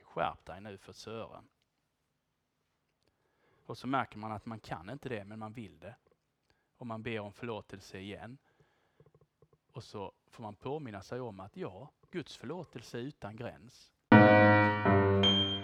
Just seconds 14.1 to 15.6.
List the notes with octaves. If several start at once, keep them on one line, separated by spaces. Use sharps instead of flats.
G#2
G2
G7